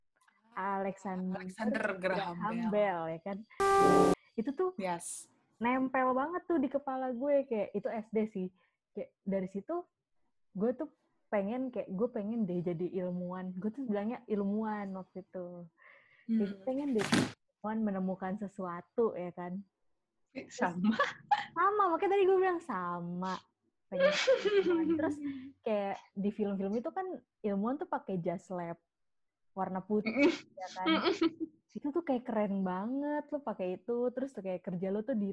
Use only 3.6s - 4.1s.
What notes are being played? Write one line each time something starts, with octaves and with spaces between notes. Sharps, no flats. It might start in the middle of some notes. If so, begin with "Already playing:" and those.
Already playing: G4
F2 D3 F#3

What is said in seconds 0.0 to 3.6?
Alexander, Alexander Graham, Graham Bell. Bell ya kan